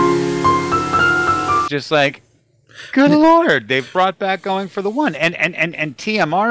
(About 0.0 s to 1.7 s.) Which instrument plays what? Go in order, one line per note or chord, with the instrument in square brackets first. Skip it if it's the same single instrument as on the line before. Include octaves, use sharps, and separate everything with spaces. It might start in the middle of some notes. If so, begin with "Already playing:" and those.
Already playing: [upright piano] C#3 F3 C6
C6
E6
E6
F6
E6
D6